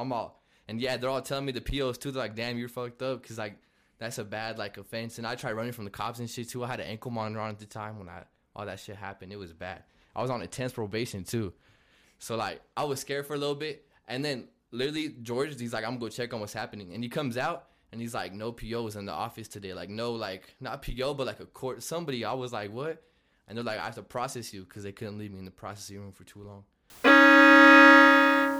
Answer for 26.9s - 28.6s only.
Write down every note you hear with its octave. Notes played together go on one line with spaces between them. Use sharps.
C#4 D#4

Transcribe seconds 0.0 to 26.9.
I'm all, and yeah, they're all telling me the POs too. They're like, "Damn, you're fucked up," because like that's a bad like offense. And I tried running from the cops and shit too. I had an ankle monitor on at the time when I all that shit happened. It was bad. I was on intense probation too. So like I was scared for a little bit, and then literally George, he's like, I'm gonna go check on what's happening, and he comes out and he's like, no POs in the office today, like no like not PO but like a court somebody. I was like, what? And they're like, I have to process you because they couldn't leave me in the processing room for too long.